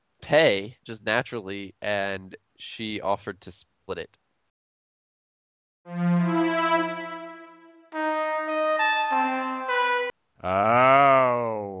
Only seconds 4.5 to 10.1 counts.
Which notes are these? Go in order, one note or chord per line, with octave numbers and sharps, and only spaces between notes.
F3
E4
D#4
D#5
A5
C4
B4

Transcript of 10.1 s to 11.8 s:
Oh.